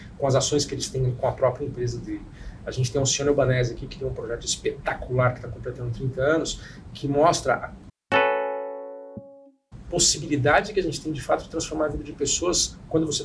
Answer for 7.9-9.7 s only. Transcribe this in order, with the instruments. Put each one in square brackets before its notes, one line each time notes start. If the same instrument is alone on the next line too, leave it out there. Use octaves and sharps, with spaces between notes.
[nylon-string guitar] C#4 [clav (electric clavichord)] F#4 A4 B4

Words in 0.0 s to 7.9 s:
com as ações que eles têm com a própria empresa dele. A gente tem o senhor Albanese aqui, que tem um projeto espetacular que está completando 30 anos, que mostra